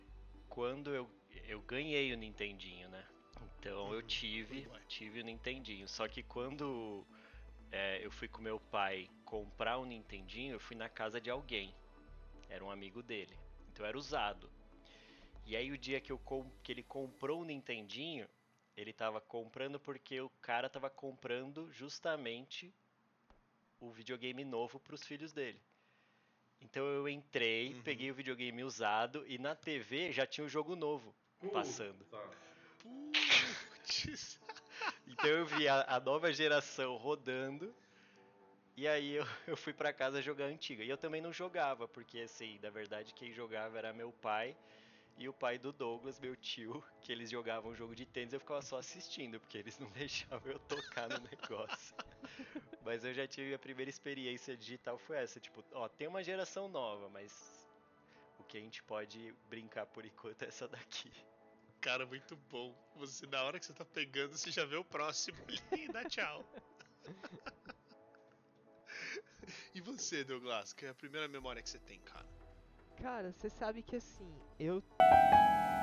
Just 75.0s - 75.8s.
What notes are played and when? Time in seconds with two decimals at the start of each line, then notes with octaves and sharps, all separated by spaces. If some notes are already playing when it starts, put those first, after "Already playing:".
Already playing: E5 F#5
75.12 G5
75.32 G#5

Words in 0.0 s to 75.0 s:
quando eu, eu ganhei o Nintendinho, né? Então eu Uhum, tive, tive o Nintendinho. Só que quando é, eu fui com meu pai comprar um Nintendinho, eu fui na casa de alguém. Era um amigo dele. Então era usado. E aí o dia que, eu que ele comprou o Nintendinho, ele tava comprando porque o cara tava comprando justamente o videogame novo para os filhos dele. Então eu entrei, uhum. peguei o videogame usado e na TV já tinha o jogo novo uh, passando. Tá. Putz. então eu vi a, a, nova geração rodando e aí eu, eu fui para casa jogar a antiga. E eu também não jogava, porque assim, na verdade quem jogava era meu pai e o pai do Douglas, meu tio, que eles jogavam jogo de tênis, eu ficava só assistindo, porque eles não deixavam eu tocar no negócio. mas eu já tive a primeira experiência digital foi essa, tipo, ó, tem uma geração nova, mas o que a gente pode brincar por enquanto é essa daqui. Cara, muito bom. Você na hora que você tá pegando, você já vê o próximo ali e dá tchau. e você, Douglas, que é a primeira memória que você tem, cara? Cara, você sabe que assim, eu